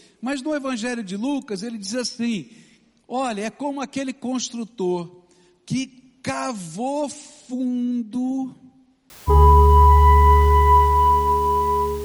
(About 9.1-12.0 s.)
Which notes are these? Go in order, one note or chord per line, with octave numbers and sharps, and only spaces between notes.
D2 G#4 B5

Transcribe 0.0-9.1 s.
Mas no Evangelho de Lucas ele diz assim: Olha, é como aquele construtor que cavou fundo